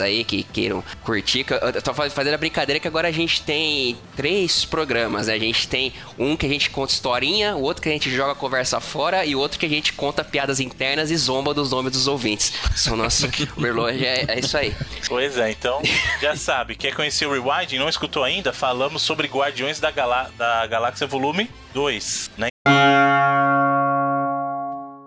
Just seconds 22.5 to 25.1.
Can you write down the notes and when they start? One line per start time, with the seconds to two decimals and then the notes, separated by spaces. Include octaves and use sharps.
22.66 C#3 F5